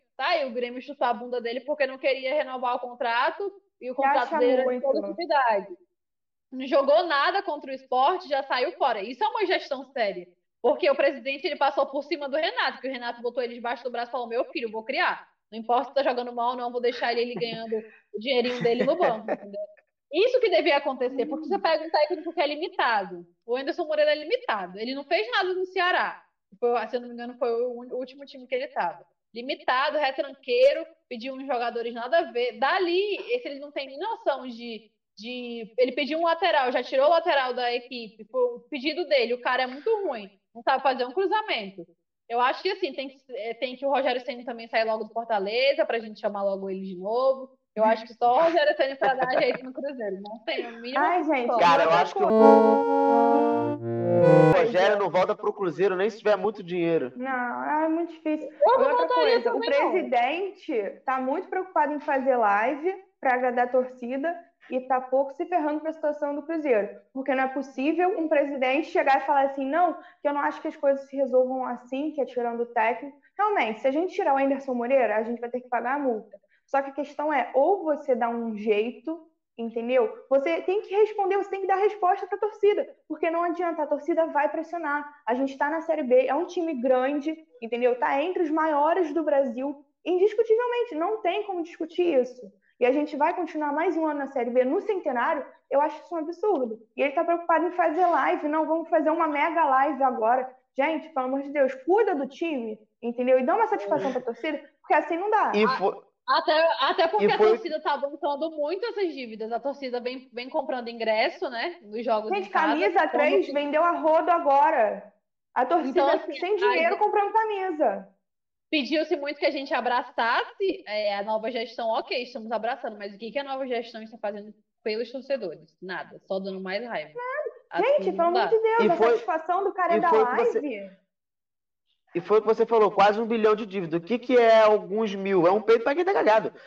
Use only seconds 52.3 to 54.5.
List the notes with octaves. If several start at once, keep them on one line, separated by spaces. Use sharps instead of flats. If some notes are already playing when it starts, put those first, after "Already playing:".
Already playing: A3
C#4 A#4
C#4
C#4
A#3
D4
A#2
A#2
F3
D#3 B4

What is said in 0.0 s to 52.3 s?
tá? E o Grêmio chutou a bunda dele porque não queria renovar o contrato e o contrato dele era de produtividade. Não jogou nada contra o esporte, já saiu fora. Isso é uma gestão séria. Porque o presidente ele passou por cima do Renato, que o Renato botou ele debaixo do braço e falou: Meu filho, vou criar. Não importa se tá jogando mal ou não, vou deixar ele, ele ganhando o dinheirinho dele no banco, entendeu? Isso que devia acontecer, porque você pega um técnico que é limitado. O Anderson Moreira é limitado. Ele não fez nada no Ceará. Foi, se eu não me engano, foi o último time que ele estava. Limitado, retranqueiro, pediu uns jogadores nada a ver. Dali, esse ele não tem nem noção de de ele pediu um lateral, já tirou o lateral da equipe, foi o pedido dele, o cara é muito ruim não sabe fazer um cruzamento. Eu acho que assim, tem que, é, tem que o Rogério Senna também sair logo do Fortaleza pra gente chamar logo ele de novo. Eu acho que só o Rogério Senna pra dar jeito no Cruzeiro. Não tem o mínimo. Ai, gente, cara, eu acho coisa.